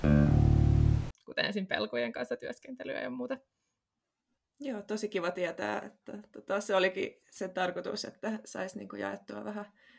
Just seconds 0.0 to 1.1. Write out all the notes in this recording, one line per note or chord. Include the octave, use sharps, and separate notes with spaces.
D2
D1